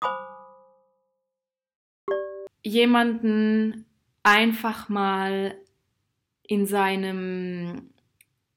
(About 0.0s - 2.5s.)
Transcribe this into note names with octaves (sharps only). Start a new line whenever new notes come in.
C5 G#5 B5 D6 D#6
G4 D5